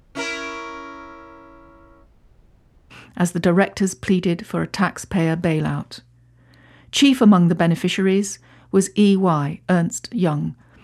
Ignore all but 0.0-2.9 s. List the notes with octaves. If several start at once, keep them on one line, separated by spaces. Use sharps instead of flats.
C#4 E4 A#4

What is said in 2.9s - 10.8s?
as the directors pleaded for a taxpayer bailout. Chief among the beneficiaries was EY, Ernst Young,